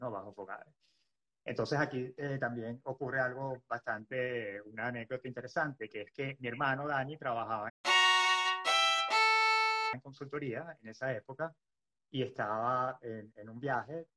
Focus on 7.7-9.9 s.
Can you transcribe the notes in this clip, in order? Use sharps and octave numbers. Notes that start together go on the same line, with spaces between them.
F#4 A#5
E5 G5
A4